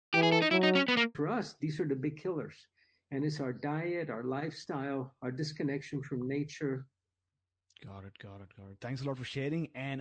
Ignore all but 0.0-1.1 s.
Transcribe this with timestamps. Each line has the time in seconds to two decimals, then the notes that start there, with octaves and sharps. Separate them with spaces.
0.14 E3 G4
0.23 G#4
0.32 A4
0.42 D#4
0.51 F#3 E4
0.63 D#4
0.75 C#4
0.88 B3
0.97 A#3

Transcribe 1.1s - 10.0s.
for us, these are the big killers. And it's our diet, our lifestyle, our disconnection from nature. Got it, got it, got it. Thanks a lot for sharing. And